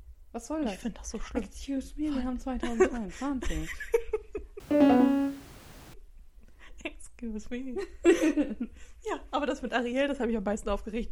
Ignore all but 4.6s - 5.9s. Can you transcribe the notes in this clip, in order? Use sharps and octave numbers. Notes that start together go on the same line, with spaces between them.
D4
C#4
B3
C#4